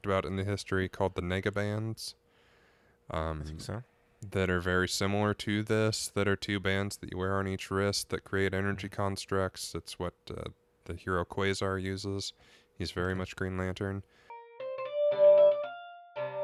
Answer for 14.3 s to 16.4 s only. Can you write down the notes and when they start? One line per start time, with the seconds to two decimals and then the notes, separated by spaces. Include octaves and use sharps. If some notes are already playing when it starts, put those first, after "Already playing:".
Already playing: A#4
14.60 C5
14.78 C5
14.85 D5
15.11 D3 G3 D4 D5
15.24 D5
15.38 E5
15.51 D5
15.63 F5
16.16 C3 G3 D4